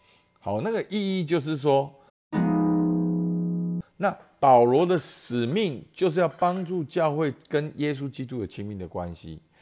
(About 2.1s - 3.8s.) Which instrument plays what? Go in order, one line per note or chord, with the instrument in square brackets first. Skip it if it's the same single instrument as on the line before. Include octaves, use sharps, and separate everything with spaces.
[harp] F3 G#3 B3 D#4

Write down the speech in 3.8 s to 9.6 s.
那保罗的使命就是要帮助教会跟耶稣基督有亲密的关系。